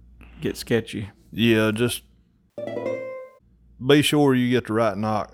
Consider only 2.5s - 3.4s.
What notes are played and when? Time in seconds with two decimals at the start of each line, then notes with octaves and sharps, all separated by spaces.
2.58 D5
2.67 E5
2.76 B4
2.86 C5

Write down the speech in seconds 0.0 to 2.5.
get sketchy. Yeah, just